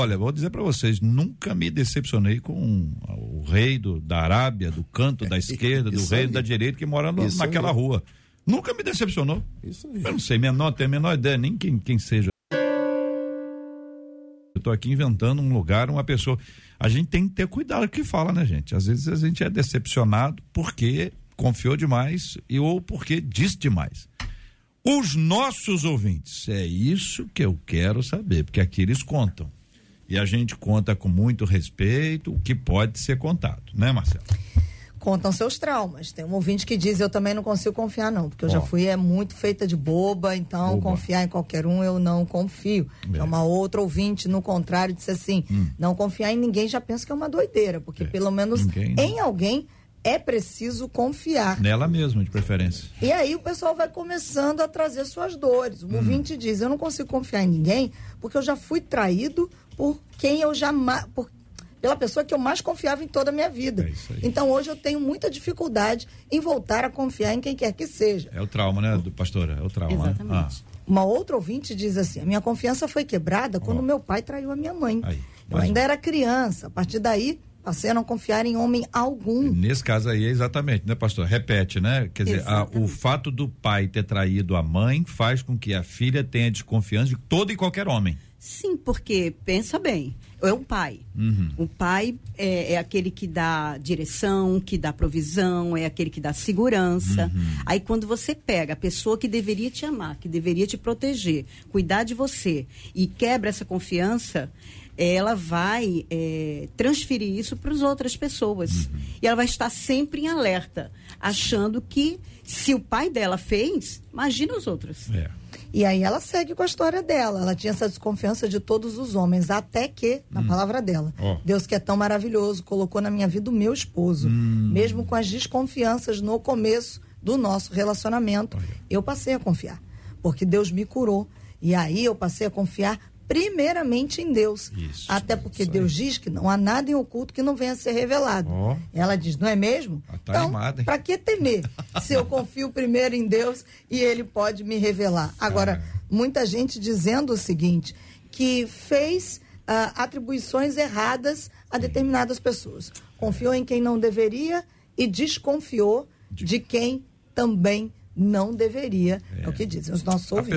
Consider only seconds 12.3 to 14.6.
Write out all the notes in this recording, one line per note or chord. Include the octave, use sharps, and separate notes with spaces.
D4 C5 C#5 B5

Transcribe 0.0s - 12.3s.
olha, vou dizer para vocês, nunca me decepcionei com o rei do, da Arábia, do canto da esquerda, do rei da direita que mora no, naquela aí. rua. Nunca me decepcionou. Isso aí. Eu não sei, menor, tem a menor ideia, nem quem, quem seja.